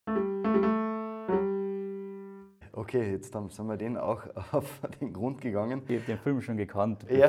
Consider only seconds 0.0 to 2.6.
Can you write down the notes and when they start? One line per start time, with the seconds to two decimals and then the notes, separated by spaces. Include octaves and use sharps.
0.07 A3
0.16 G3
0.44 A3
0.54 G3
0.63 A3
1.28 F#3
1.32 G3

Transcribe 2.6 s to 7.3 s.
Okay, jetzt haben, sind wir den auch auf den Grund gegangen. Ich habe den Film schon gekannt, Ja.